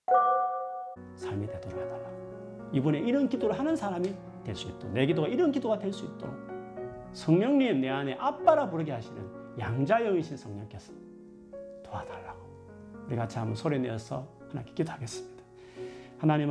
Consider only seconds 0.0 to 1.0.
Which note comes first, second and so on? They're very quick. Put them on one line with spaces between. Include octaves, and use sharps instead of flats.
F#5 C5 D6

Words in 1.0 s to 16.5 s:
삶이 되도록 해달라. 이번에 이런 기도를 하는 사람이 될수 있도록 내 기도가 이런 기도가 될수 있도록 성령님 내 안에 아빠라 부르게 하시는 양자여이신 성령께서 도와달라고 우리 같이 한번 소리 내어서 하나님께 기도하겠습니다. 하나님